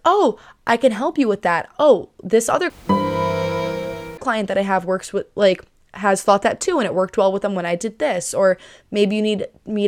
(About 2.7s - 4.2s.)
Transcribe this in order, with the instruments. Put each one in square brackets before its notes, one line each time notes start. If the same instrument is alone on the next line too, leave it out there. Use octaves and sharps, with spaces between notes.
[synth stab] G2 [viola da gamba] E3 E4 A#4 [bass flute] C5 [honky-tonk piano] B5